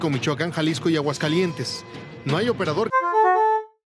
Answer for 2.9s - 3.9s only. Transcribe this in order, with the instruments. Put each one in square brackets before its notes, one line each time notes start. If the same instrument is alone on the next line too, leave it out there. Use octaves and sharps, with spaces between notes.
[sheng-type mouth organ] C5
F4
A4
F#4
A4